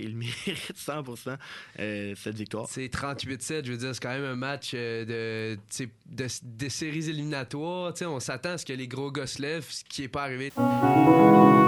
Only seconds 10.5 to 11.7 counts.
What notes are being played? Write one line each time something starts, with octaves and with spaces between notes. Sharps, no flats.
B2 C#4
C#3 F#4
D#3
E3 B4
G#3
F#4
C#3